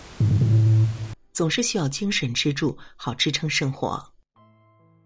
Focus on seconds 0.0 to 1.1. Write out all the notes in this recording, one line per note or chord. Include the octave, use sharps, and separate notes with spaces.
G#2
G#2
A2